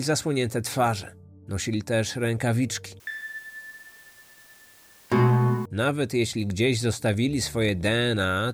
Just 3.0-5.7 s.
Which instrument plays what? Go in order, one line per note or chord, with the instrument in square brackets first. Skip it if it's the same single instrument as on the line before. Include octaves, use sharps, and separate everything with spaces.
[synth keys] A6
[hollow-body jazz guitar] B2 [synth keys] G#3 A3 F#4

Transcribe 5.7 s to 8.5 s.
Nawet jeśli gdzieś zostawili swoje DNA,